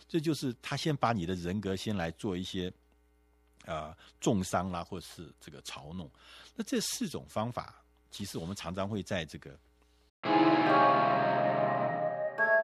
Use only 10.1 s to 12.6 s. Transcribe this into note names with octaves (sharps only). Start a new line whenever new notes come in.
C3 E3 D#4 E4 G#4 C5
C#4 G4 D#5 F5
A3 G#6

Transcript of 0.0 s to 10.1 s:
这就是他先把你的人格先来做一些啊、重伤啦，或者是这个嘲弄。那这四种方法，其实我们常常会在这个